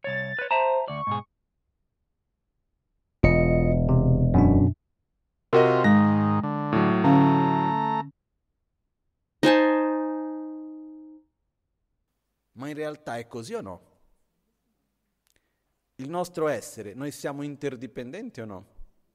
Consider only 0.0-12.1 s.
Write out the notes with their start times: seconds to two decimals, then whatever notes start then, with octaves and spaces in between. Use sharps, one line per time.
0.04 C2 C#5 A6
0.39 B4 C#5
0.51 C5 E5 A5 A#5
0.88 D2 D5 C#6
1.07 G#2 B2 G#4
3.23 E1 F4 D#5 C#7
3.89 C3
4.34 F#2 B2 D4
5.53 C3 C4 F4 F#4 A#4 D#5
5.84 G#2 D#3 G#3 A#6
6.43 D3
6.73 A2 F#3
7.04 D3 A3 C#4 F5 A#5
9.43 D#4 C5 G#5 A5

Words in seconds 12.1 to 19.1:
Ma in realtà è così o no? il nostro essere, noi siamo interdipendenti o no?